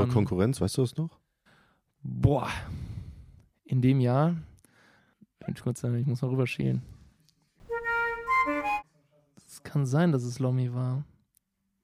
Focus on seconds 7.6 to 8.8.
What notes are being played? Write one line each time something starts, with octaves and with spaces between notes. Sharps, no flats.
A#4
A#4
C6
D4
G#5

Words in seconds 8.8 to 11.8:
kann sein, dass es Lomi war.